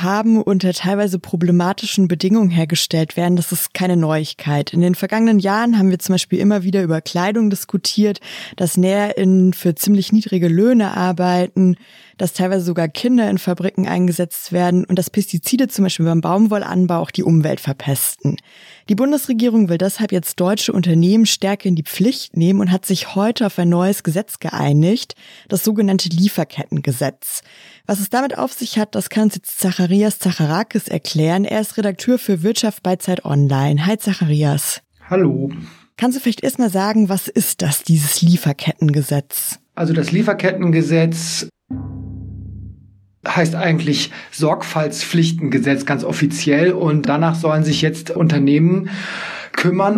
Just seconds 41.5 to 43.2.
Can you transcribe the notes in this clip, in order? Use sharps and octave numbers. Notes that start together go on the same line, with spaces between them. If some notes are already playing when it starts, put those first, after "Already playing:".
C#2 G2 C4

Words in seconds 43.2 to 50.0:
heißt eigentlich Sorgfaltspflichtengesetz ganz offiziell und danach sollen sich jetzt Unternehmen kümmern